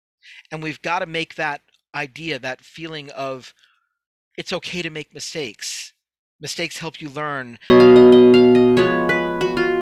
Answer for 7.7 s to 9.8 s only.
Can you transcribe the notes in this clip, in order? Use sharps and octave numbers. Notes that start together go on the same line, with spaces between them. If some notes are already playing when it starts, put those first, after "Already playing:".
Already playing: B2 F#3 B3 C#5 D#5
F5
D#5
D#5
F5
D#5
F3 G#3 B3 C#5
B4
F#4
F4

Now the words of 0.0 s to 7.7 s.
And we've got to make that idea, that feeling of it's okay to make mistakes. Mistakes help you learn.